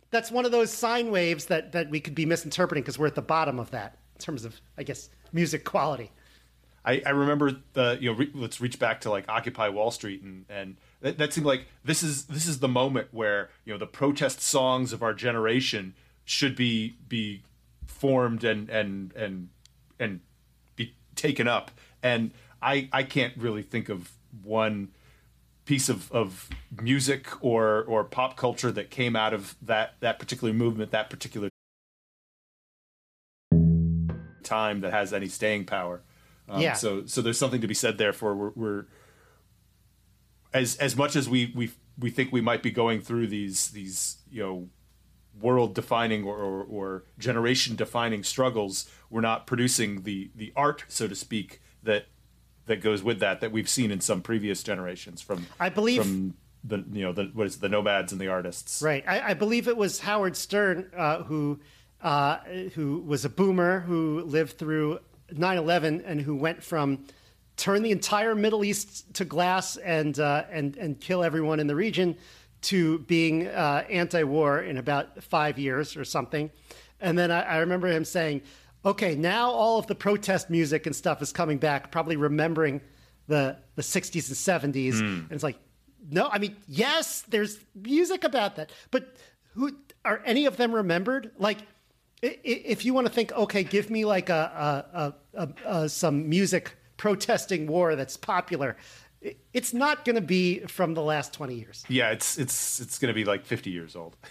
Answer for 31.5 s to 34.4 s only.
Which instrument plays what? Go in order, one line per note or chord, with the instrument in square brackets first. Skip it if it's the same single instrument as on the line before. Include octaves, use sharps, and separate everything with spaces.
[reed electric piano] E2